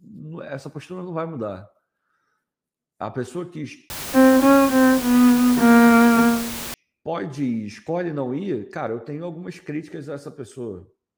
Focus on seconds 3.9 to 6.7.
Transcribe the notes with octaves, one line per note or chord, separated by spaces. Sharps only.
C4
C#4
C4
B3
A#3